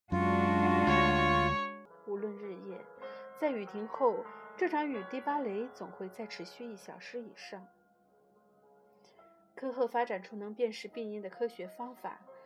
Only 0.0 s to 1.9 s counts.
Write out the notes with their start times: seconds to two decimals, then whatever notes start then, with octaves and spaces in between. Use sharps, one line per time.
0.12 F#2 G#3 D4 F4 F#4
0.87 D2 C#5 C#6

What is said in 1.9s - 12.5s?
无论日夜，在雨停后，这场雨滴芭蕾总会再持续一小时以上。科赫发展出能辨识病因的科学方法。